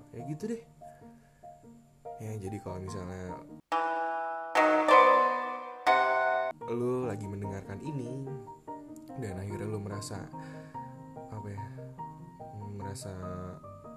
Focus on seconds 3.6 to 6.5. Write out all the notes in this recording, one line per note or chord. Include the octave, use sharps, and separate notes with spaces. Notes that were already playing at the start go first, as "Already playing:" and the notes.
E3
D#3 F#3
B3 C5 D5
C3 F#5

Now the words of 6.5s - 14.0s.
lo lagi mendengarkan ini dan akhirnya lo merasa apa ya merasa